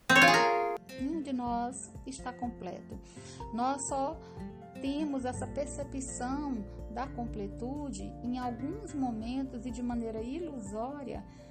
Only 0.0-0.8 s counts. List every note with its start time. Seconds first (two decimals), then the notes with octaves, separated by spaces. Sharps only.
0.09 C4
0.15 C#5
0.22 F4
0.28 G#4
0.34 A#4